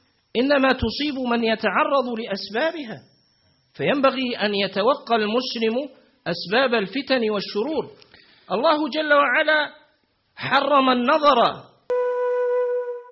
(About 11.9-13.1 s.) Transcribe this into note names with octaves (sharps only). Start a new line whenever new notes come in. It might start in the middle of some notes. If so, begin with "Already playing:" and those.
Already playing: B4